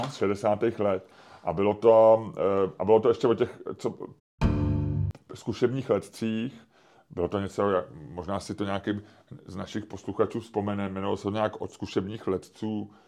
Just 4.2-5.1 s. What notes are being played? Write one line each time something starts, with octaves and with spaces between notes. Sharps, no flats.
D2 G2